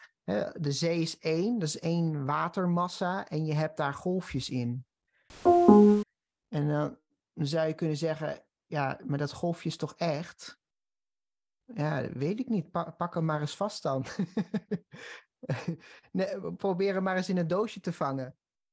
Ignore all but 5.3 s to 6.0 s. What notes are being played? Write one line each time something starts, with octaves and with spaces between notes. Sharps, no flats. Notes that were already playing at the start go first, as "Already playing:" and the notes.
F4
G#3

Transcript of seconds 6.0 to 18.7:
En dan zou je kunnen zeggen, ja, maar dat golfje is toch echt? Ja, weet ik niet. pak hem maar eens vast dan. nee, probeer hem maar eens in een doosje te vangen.